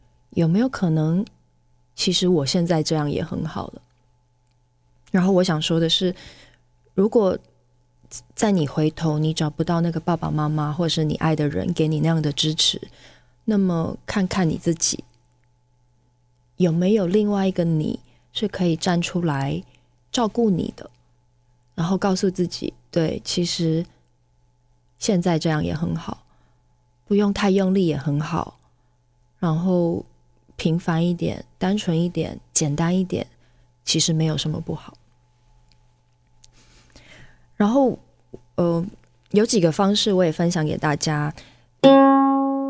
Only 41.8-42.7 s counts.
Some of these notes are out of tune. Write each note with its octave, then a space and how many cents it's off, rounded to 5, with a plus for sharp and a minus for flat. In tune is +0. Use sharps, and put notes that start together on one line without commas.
C#4 -30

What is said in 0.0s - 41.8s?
有没有可能，其实我现在这样也很好了？然后我想说的是，如果……在你回头，你找不到那个爸爸妈妈，或者是你爱的人给你那样的支持，那么看看你自己，有没有另外一个你是可以站出来照顾你的，然后告诉自己，对，其实现在这样也很好，不用太用力也很好，然后平凡一点、单纯一点、简单一点，其实没有什么不好。然后，呃，有几个方式我也分享给大家。